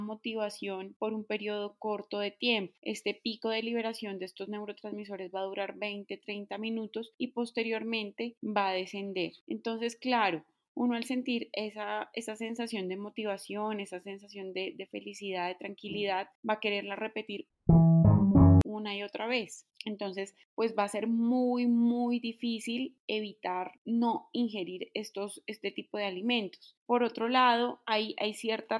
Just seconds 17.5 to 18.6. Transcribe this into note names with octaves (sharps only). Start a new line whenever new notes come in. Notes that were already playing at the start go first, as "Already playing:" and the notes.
E3
G#2 D#3
G3
F#2 E3 C#4